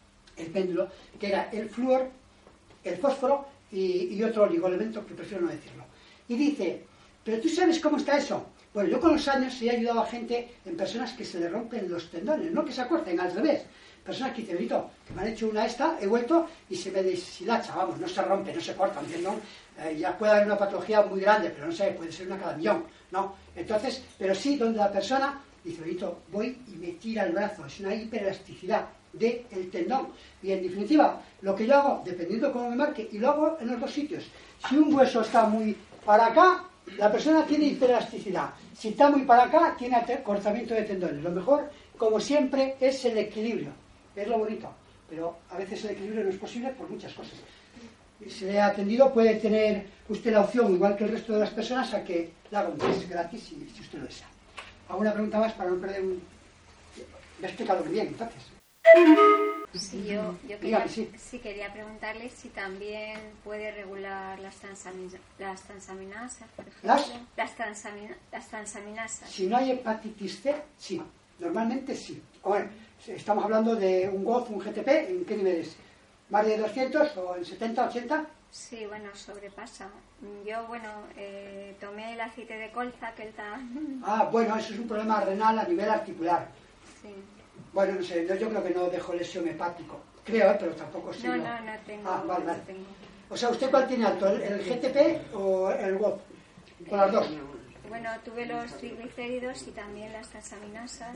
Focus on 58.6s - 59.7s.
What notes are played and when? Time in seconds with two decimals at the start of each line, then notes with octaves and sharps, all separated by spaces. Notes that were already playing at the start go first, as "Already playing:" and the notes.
58.85 E5
58.95 F4
59.05 D#4
59.15 G#4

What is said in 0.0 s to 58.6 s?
el péndulo, que era el flúor, el fósforo y, y otro oligoelemento que prefiero no decirlo. Y dice, pero tú sabes cómo está eso. Bueno, yo con los años he ayudado a gente en personas que se le rompen los tendones, no que se acorten, al revés. Personas que dicen, que me han hecho una esta, he vuelto y se me deshilacha, vamos, no se rompe, no se corta un tendón. Eh, ya puede haber una patología muy grande, pero no sé, puede ser una cada millón, ¿no? Entonces, pero sí donde la persona dice, voy y me tira el brazo, es una hiperelasticidad del tendón. Y en definitiva, lo que yo hago, dependiendo de cómo me marque, y lo hago en los dos sitios. Si un hueso está muy para acá, la persona tiene hiperelasticidad. Si está muy para acá, tiene cortamiento de tendones. Lo mejor, como siempre, es el equilibrio. Es lo bonito. Pero a veces el equilibrio no es posible por muchas cosas. Si le ha atendido, puede tener usted la opción, igual que el resto de las personas, a que la haga un test gratis si, si usted lo desea. ¿Alguna pregunta más para no perder un... Me ha explicado muy bien, entonces.